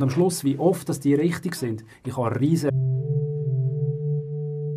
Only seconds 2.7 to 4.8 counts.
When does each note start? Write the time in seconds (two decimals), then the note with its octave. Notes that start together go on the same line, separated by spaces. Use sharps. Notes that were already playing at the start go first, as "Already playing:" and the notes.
Already playing: C3
2.95 D3
3.38 C3
3.66 D3
3.95 D3
4.22 D3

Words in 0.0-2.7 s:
am Schluss, wie oft dass die richtig sind, ich habe riesen